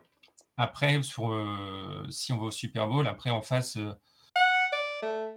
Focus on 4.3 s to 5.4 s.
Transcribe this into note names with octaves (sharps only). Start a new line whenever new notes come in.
F#5
D5
A3